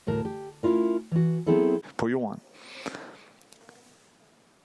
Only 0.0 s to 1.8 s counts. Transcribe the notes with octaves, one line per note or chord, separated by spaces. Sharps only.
D2 A2 A#4 A5
G4
A3 C#4 E4 F4 A#4
E3 F#4
F#3 B3 C4 E4 G#4 A4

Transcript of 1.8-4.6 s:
på jorden.